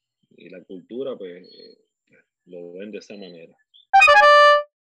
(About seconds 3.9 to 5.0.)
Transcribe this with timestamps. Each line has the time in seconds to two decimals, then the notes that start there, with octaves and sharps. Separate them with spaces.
3.94 G5
4.01 D#6
4.08 D5
4.15 G#5
4.22 D5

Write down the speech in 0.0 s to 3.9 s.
y la cultura pues lo ven de esa manera.